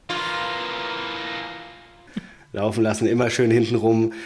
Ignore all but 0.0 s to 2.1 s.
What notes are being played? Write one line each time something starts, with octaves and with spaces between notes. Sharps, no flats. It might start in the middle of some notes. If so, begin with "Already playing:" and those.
E3 A#3 F4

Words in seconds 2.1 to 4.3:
laufen lassen, immer schön hintenrum.